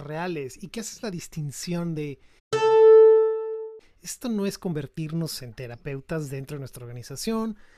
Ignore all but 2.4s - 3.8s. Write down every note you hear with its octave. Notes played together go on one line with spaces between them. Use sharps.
A4